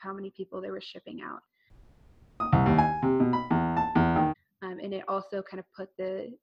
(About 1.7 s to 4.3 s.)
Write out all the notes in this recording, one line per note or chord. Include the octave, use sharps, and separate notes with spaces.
D#6
C2
D#2
G#5
C3
B2
B5
E2
A5
E2
D#3